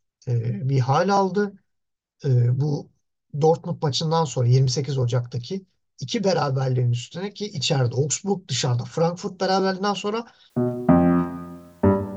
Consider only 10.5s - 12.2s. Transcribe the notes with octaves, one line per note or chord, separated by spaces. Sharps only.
B2
F2
G2